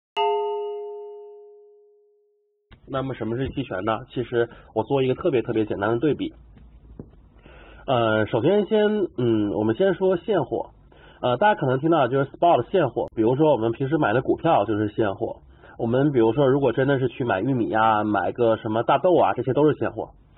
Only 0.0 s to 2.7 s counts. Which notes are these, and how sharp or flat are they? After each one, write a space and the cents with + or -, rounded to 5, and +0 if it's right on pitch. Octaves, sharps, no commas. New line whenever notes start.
G#4 +0 F5 +0 A5 +20